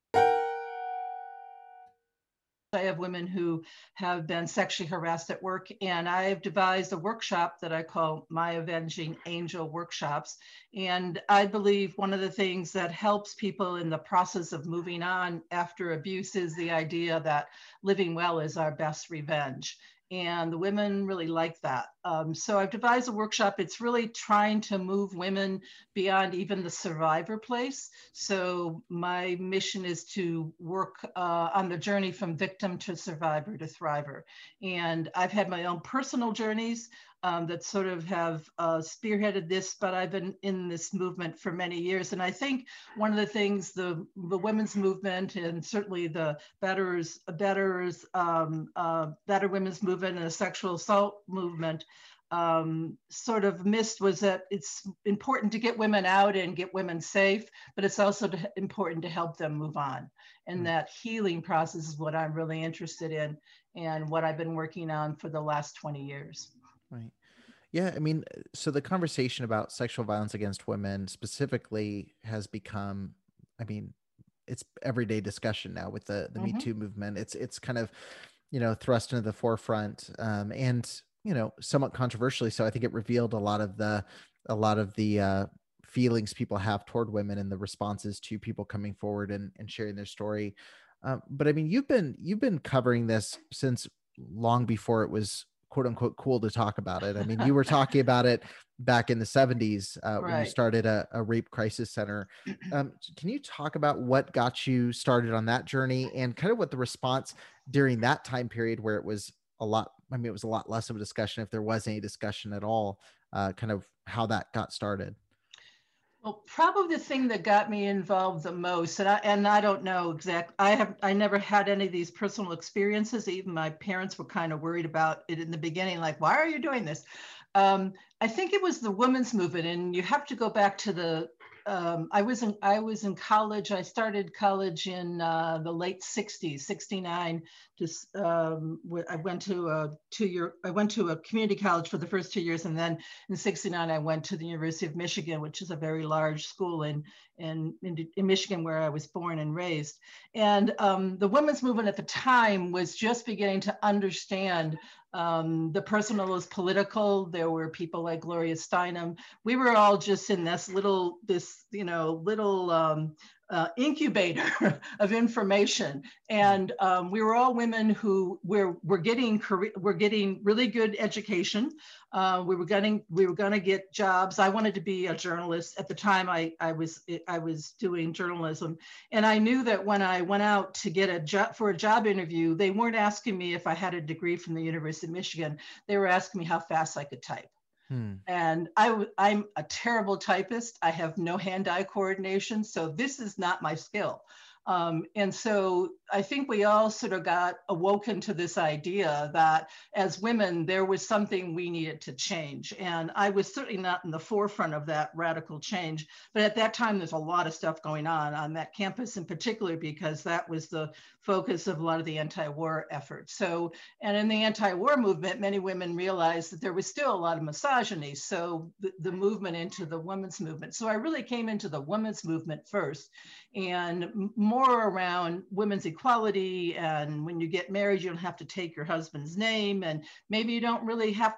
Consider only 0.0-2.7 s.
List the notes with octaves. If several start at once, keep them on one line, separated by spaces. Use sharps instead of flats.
A#4 F#5 G5